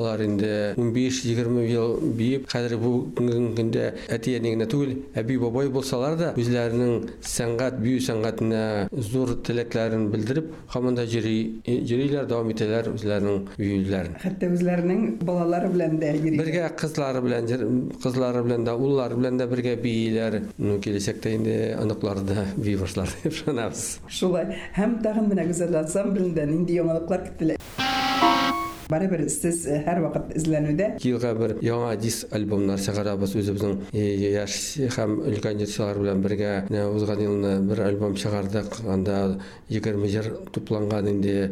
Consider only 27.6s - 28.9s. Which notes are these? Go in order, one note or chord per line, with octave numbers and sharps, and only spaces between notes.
C4 C#4 G5
E4 F5 B5 C#6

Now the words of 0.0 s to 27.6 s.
Алар инде 15-20 ел биеп, хәзер бүгенге көндә әтиәне генә түгел, әби бабай булсалар да үзләренең сәнгать, бию сәнгатенә зур теләкләрен белдереп, һаман да йөри, йөриләр, дәвам итәләр үзләренең биюләрен. Хәтта үзләренең балалары белән дә йөри. Бергә кызлары белән, кызлары белән дә, уллары белән дә да бергә бийләр. Ну киләчәктә инде аныкларда бии башлар дип ышанабыз. Шулай. Һәм тагын менә гүзәл ансамблендә нинди яңалыклар көтелә?